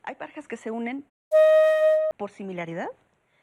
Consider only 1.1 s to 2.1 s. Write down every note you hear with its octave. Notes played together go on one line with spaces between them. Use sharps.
D#5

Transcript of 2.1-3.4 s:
por similaridad